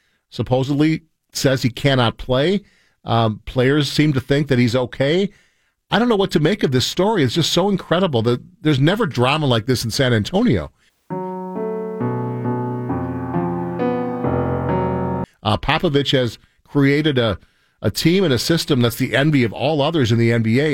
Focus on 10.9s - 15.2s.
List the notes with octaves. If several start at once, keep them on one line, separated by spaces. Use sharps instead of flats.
F#3
A3
B2
B2
F2
F3
B3
F1
F#3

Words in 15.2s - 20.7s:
Uh, Popovich has created a, a team and a system that's the envy of all others in the NBA.